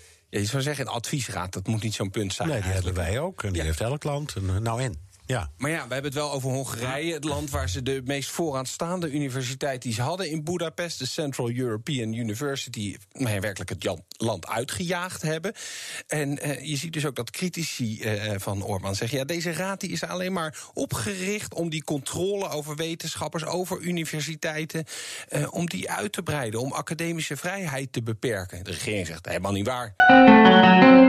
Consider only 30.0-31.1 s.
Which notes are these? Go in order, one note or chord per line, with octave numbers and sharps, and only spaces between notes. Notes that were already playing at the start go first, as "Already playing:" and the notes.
Already playing: F#5
C4
A3
F#3
F#3
C4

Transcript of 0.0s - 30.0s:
Ja, je zou zeggen, een adviesraad, dat moet niet zo'n punt zijn. Nee, die hebben wij ook. En die heeft elk land. En, nou en? Ja. Maar ja, we hebben het wel over Hongarije, het land waar ze de meest vooraanstaande universiteit die ze hadden in Budapest, de Central European University, werkelijk het land uitgejaagd hebben. En uh, je ziet dus ook dat critici uh, van Orbán zeggen: ja, deze raad die is alleen maar opgericht om die controle over wetenschappers, over universiteiten, uh, om die uit te breiden, om academische vrijheid te beperken. De regering zegt helemaal niet waar.